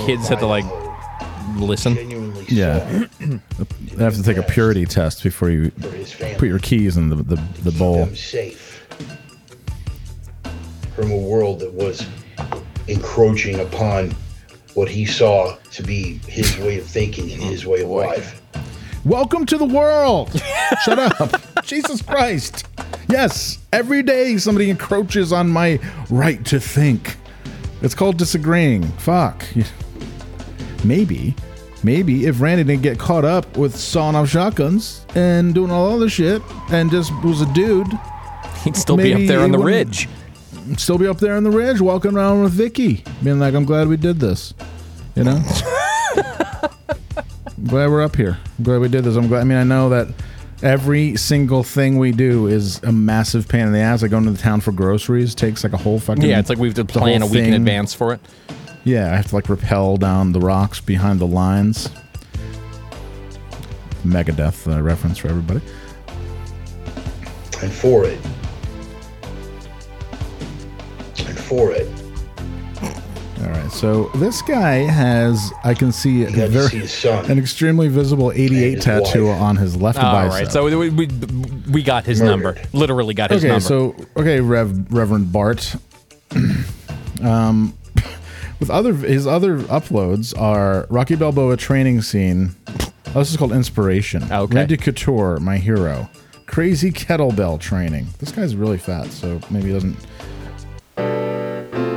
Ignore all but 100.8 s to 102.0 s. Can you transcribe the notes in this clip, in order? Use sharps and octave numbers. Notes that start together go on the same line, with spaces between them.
B2 G3 B3 D4 A4
B2 A3 C4 F4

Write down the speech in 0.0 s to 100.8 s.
Kids had to like listen. Yeah, they have to take a purity test before you put your keys in the the, the bowl. safe from a world that was encroaching upon what he saw to be his way of thinking and his way of life. Welcome to the world. Shut up, Jesus Christ. Yes, every day somebody encroaches on my right to think. It's called disagreeing. Fuck. Maybe, maybe if Randy didn't get caught up with sawing off shotguns and doing all other shit and just was a dude, he'd still be up there on the ridge. Still be up there on the ridge, walking around with Vicky, being like, "I'm glad we did this," you know. I'm glad we're up here. I'm glad we did this. I'm glad. I mean, I know that every single thing we do is a massive pain in the ass. Like going to the town for groceries takes like a whole fucking. Yeah, it's like we have to plan a whole week in advance for it. Yeah, I have to like rappel down the rocks behind the lines. Megadeth uh, reference for everybody. And for it, and for it, All right, so this guy has, I can see, a very, see son. an extremely visible 88 tattoo wife. on his left All bicep. right, so we, we, we got his number. Literally got his okay, number. so okay, Rev, Reverend Bart. um, with other his other uploads are Rocky Balboa training scene. Oh, this is called Inspiration. Okay. Randy Couture, my hero. Crazy kettlebell training. This guy's really fat, so maybe he doesn't.